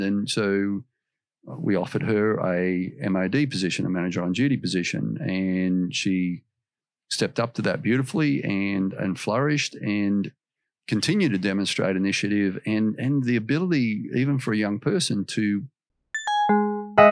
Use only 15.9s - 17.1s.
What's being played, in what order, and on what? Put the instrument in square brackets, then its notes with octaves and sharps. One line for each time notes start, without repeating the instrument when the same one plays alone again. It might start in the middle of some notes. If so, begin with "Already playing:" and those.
[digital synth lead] A6
G#5
G#3
[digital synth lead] G#3 [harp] D#5 E5 F#5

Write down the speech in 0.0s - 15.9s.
And so uh, we offered her a MOD position, a manager on duty position, and she stepped up to that beautifully and and flourished and continue to demonstrate initiative and and the ability even for a young person to